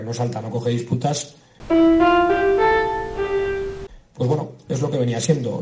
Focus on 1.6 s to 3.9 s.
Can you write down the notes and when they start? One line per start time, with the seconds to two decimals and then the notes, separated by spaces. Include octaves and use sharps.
1.70 E4
2.00 F4
2.29 G4
2.58 A4
3.17 G4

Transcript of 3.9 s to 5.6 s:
pues bueno, es lo que venía siendo.